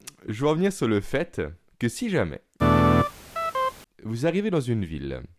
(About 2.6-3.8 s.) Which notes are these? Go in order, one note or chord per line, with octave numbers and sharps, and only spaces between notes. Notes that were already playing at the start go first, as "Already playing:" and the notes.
Already playing: E2 B2 A3 D4 D5
E5
C5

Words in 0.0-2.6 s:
Je veux revenir sur le fait que si jamais